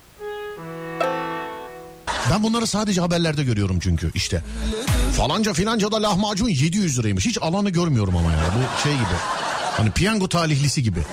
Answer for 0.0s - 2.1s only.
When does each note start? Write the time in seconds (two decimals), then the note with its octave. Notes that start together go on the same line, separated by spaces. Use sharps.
0.19 G#4
0.63 E3 F#4
1.00 A3 C4 E5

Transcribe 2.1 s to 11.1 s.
ben bunları sadece haberlerde görüyorum çünkü işte. Falanca filanca da lahmacun 700 liraymış. Hiç alanı görmüyorum ama ya. Bu şey gibi. Hani piyango talihlisi gibi.